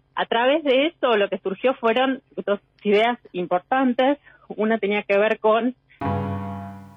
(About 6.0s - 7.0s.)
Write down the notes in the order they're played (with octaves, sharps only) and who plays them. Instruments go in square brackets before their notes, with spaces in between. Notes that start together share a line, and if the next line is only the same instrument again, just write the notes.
[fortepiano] G2 C#3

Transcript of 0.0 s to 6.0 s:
A través de eso, lo que surgió fueron dos ideas importantes. Una tenía que ver con